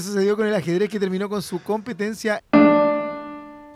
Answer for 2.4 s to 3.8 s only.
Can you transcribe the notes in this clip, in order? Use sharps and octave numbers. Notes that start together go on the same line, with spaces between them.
D4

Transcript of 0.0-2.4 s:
sucedió con el ajedrez que terminó con su competencia